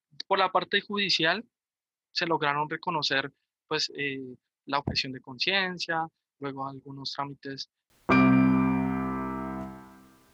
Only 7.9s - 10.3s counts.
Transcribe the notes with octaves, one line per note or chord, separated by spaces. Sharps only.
C2 C3 D6 G6 D7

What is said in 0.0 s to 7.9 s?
por la parte judicial, se lograron reconocer, pues, eh, la objeción de conciencia, luego algunos trámites